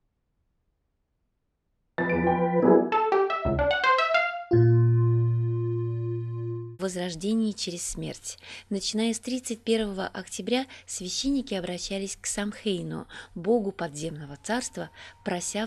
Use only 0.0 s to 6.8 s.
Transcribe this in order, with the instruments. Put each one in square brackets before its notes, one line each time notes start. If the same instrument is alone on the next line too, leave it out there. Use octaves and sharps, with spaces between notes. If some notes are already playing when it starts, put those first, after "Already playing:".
[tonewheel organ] F3 B4 [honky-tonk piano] A6
[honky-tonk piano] E2 D7
F4 G5
[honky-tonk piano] F#3 G3 A#3 [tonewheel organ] B3 E4 G#4
[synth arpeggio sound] A4
G4
E5
C#2
D4
F#5
C5
E5
F5
[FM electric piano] A#2 F4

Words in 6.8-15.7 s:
возрождении через смерть. Начиная с 31 октября священники обращались к Самхейну, богу подземного царства, прося